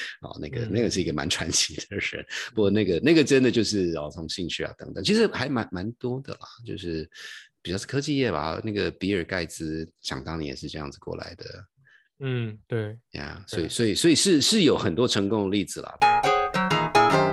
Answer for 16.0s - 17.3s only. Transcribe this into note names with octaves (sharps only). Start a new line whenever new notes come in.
A#2 A#3 G#4 G#5
G#4 C5 C#5 F#5 G5
F#3 C5
A#2 D#3 E3 G#4 A#5
A#2 E4 G#4 G#5
F#2 D#3 C4 G4 C5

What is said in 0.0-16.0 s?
哦。那个、那个是一个蛮传奇的人，不过那个那个真的就是哦，从兴趣啊等等，其实还蛮蛮多的啦，就是比较是科技业吧。那个比尔盖茨想当年也是这样子过来的。嗯，对，呀、所以所以所以是是有很多成功的例子啦。